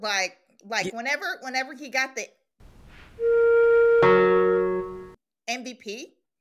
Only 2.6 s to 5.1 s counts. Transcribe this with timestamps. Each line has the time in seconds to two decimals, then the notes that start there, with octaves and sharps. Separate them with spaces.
3.19 A#4
4.02 F#3